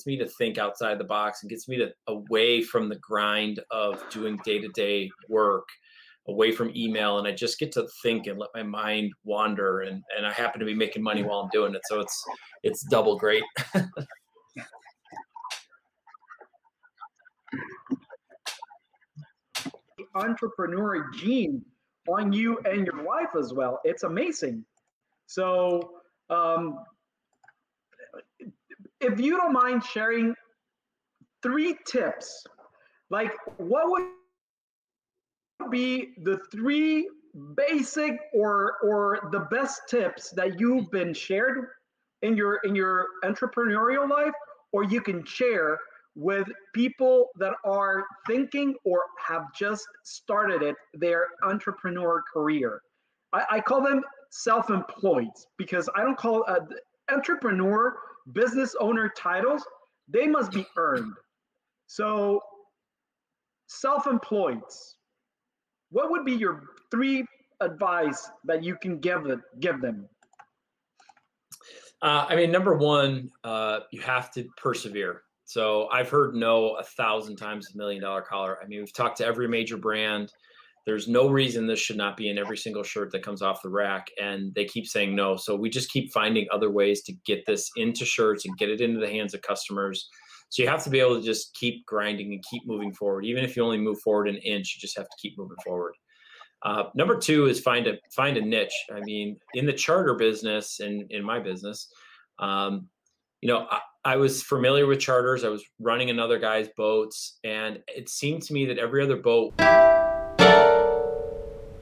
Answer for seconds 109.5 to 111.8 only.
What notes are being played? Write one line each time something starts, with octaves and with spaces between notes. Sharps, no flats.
E4 G4
F#3 A4 A#4 D5 F5 F#5